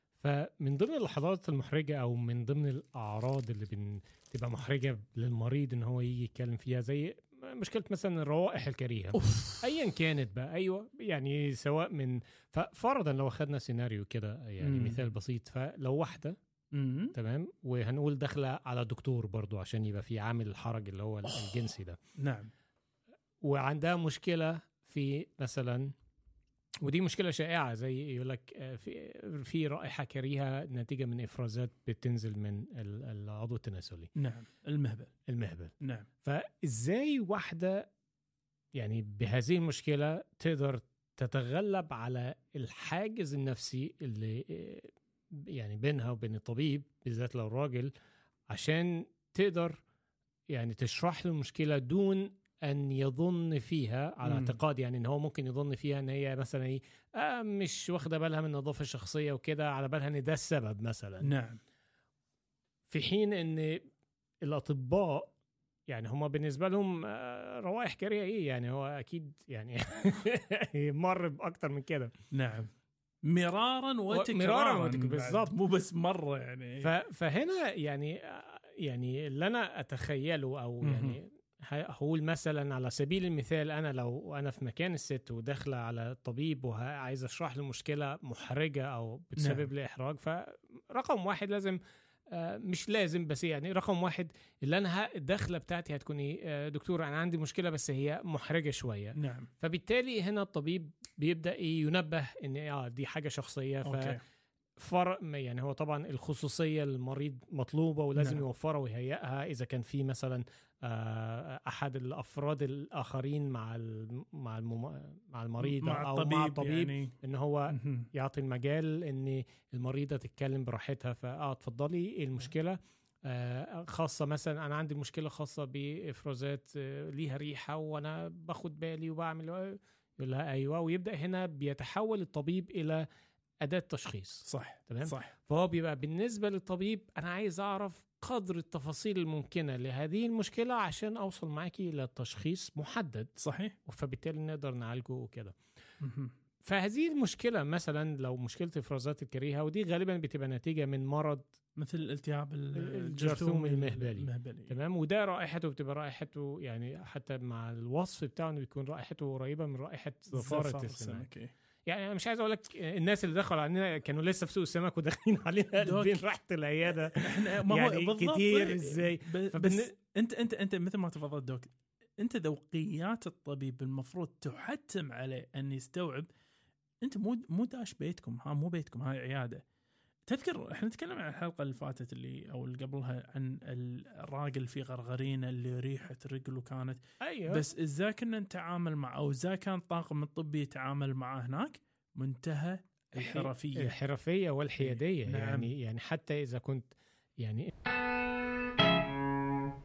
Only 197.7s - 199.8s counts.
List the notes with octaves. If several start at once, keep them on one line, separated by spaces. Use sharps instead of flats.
B3 A4
C#3 F3 G#3 E5
C#3